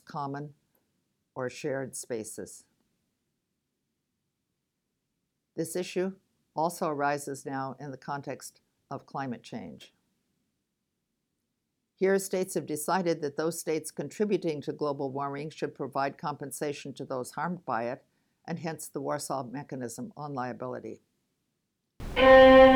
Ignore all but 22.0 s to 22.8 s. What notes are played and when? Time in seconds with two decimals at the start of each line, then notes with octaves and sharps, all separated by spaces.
22.16 C4